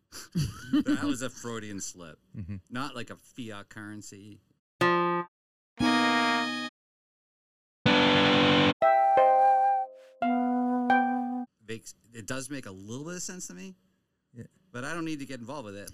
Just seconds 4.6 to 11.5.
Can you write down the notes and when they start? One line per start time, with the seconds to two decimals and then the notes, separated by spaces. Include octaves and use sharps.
4.81 F3
5.80 A#3 B3 D#4 D#5 G#5
7.86 B3 D4
8.82 E5 G5
9.17 C5 D#5
10.22 B3 F5
10.90 G5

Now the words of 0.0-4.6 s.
That was a Freudian slip. Mm-hmm. Not like a fiat currency.